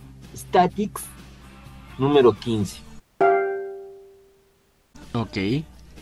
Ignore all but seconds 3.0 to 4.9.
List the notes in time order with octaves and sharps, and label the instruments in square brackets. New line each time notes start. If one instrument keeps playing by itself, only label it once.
[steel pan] G4 F5